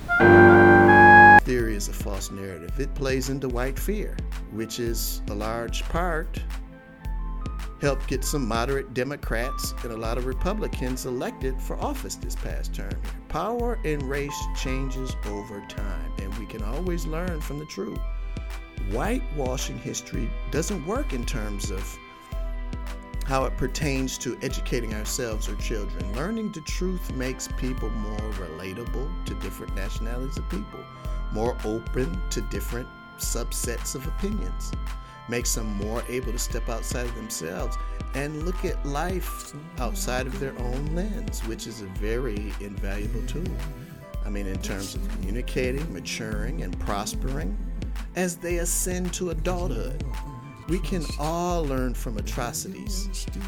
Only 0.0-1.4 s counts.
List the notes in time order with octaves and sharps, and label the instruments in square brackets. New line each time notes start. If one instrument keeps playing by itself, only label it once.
[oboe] F5
[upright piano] G1 G2 F3 [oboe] G5
[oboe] F5
G5
G#5